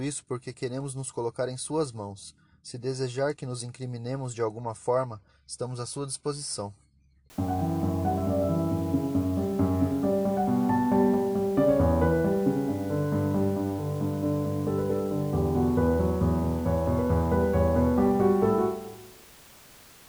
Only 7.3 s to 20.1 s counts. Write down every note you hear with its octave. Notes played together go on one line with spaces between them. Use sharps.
F#2 G5
F#5
E3 G5
F#2
G3 F#5
E5
F#2 D5
E5
E3
F#2
C#3
F#2
G3
F#2
C#3
G3 D5
G3
F#5
B2
B2 A5
G3
G3
G3
C#3 D5
C#5
E2
E3 B4
G3
C#3
G2
D3
G2
G3
G2
D3
G2
D3
G2
G3 A4
B4
G2 A4
D3
E2 G4
B2 F#4
E2 B4
F#3
E2
B2
E2 C#5
B2
B4
E2
G3 B4
E2 C#5
B2 B4
G3 G4
G3 F#4
A2 A4
F#4